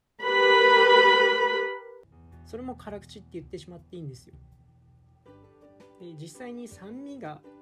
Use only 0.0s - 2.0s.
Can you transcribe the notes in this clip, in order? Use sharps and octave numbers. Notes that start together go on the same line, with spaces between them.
G4 A#4 B4 B5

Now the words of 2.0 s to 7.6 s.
それも辛口って言ってしまっていいんですよ。で実際に酸味が